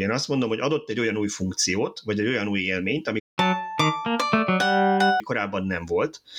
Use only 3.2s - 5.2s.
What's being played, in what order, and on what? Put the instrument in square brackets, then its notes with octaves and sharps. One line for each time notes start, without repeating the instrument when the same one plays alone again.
[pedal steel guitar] F#3 [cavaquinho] A5
[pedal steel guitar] D#3 [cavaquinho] D6
[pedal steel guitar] A#3
[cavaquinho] D5
[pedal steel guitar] A3
F#3
[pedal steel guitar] G3 [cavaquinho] F#5
[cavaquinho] F#5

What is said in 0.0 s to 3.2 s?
Én azt mondom, hogy adott egy olyan új funkciót, vagy egy olyan új élményt, ami